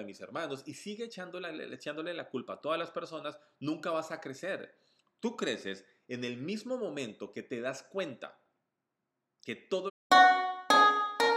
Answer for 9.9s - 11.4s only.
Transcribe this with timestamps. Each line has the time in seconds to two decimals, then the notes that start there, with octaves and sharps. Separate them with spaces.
10.11 F#4
10.70 G#4
11.20 A#4